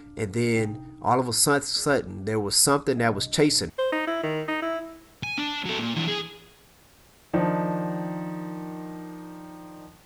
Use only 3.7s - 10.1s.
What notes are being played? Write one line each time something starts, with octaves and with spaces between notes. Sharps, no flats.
C5
D#4
E4
D#3
D#4
E4
G#5
D4
F#3 A4
A#2
E3 D4
G#4
D#3 F3 D4 D#4